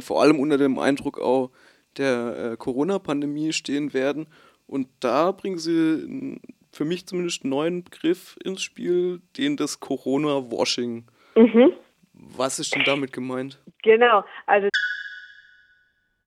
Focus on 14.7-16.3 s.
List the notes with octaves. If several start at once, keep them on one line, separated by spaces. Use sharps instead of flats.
F#6 G#6